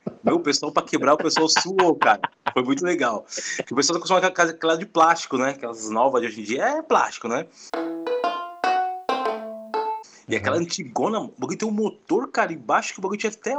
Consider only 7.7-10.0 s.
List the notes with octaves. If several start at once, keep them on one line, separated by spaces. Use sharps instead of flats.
E3
B4
F4
F#4
C4
A3
A4